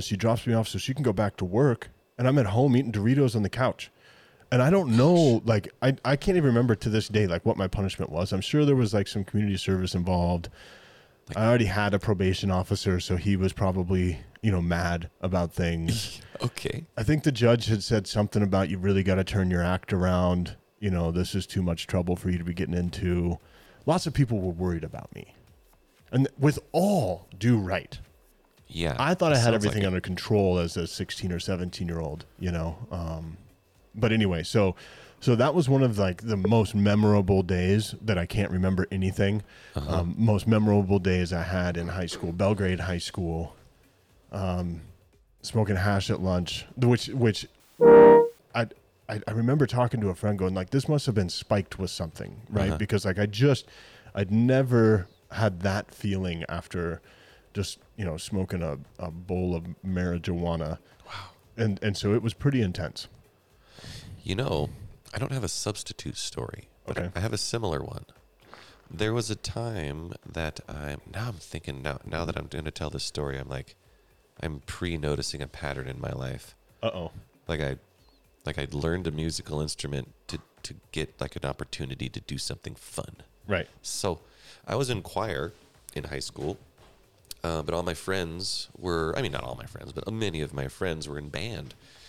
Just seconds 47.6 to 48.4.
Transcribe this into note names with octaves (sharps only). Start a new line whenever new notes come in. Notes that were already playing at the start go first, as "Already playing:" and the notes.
E3 G3 A#3 D4 A#4